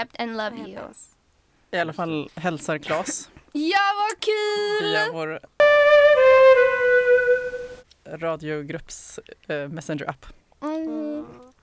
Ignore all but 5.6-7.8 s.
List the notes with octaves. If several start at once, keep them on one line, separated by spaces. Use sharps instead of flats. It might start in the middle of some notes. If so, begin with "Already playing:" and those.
Already playing: D5
C5
B4